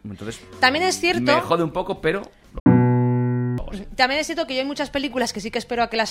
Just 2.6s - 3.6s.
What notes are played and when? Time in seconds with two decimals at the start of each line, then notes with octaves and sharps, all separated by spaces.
2.66 B2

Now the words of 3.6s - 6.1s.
También es cierto que yo hay muchas películas que sí que espero a que las